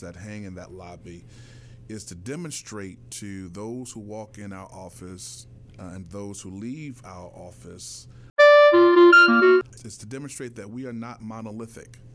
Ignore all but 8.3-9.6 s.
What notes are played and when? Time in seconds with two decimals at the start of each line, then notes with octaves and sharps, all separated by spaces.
8.39 D5
8.73 F4
8.96 F4
9.12 F6
9.28 A#3
9.41 F#4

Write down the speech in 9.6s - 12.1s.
is to demonstrate that we are not monolithic